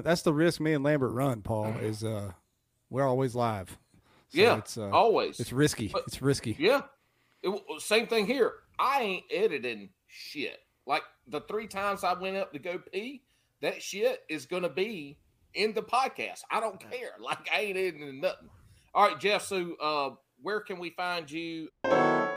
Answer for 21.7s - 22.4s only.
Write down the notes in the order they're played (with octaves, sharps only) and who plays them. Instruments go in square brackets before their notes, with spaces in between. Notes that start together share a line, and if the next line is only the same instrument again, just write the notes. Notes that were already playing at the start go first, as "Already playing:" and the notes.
[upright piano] C5
[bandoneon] D#3 F#3 B3 E4 A4 [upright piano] C#5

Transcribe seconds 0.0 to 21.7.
That's the risk me and Lambert run. Paul is uh, we're always live. So Yeah, it's, uh, always. It's risky. But- it's risky. Yeah. It, same thing here. I ain't editing shit. Like the three times I went up to go pee, that shit is going to be in the podcast. I don't care. Like I ain't editing nothing. All right, Jeff. So, uh, where can we find you?